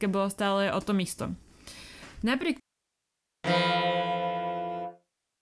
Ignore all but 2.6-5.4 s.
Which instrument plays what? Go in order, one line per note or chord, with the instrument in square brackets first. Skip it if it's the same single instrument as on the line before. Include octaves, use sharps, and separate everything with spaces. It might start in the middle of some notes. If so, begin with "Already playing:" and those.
[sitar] F2 E3 F3